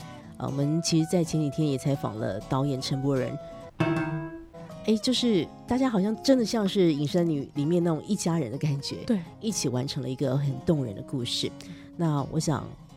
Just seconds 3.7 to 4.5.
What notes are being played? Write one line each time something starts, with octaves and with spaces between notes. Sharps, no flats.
D#3 E4
D#3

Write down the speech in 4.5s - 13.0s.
哎，就是大家好像真的像是《隐身女》里面那种一家人的感觉，对，一起完成了一个很动人的故事。那我想，